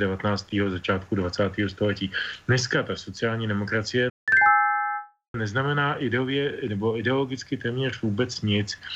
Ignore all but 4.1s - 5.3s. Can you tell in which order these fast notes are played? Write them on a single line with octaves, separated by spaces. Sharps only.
A6 G6 C7 G#5 E6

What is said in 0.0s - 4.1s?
19. začátku 20. století. Dneska ta sociální demokracie